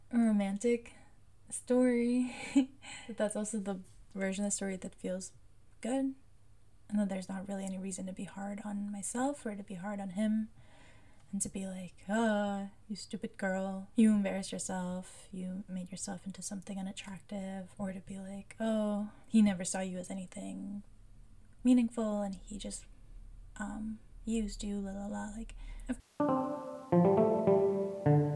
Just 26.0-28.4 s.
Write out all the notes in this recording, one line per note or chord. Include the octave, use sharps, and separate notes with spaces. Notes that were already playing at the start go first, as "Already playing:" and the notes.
D4
C4
F3
G3
A3
G3
D3